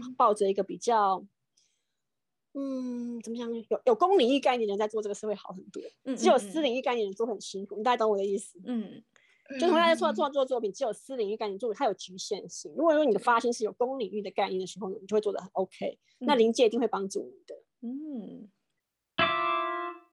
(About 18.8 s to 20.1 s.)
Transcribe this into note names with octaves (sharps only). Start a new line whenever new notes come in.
E4 F4 E5 D6